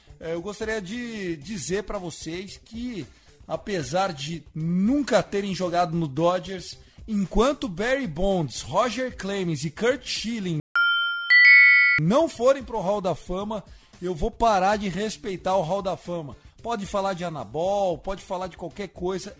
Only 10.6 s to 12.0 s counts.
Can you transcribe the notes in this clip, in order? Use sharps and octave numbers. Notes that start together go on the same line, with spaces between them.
F6
B6
C#7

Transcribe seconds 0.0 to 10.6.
É, eu gostaria de dizer para vocês que, apesar de nunca terem jogado no Dodgers, enquanto Barry Bonds, Roger Clemens e Kurt Schilling